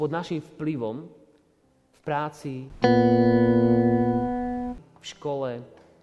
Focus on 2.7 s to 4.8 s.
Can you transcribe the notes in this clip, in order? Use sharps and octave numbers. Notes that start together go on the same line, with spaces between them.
A#2 B3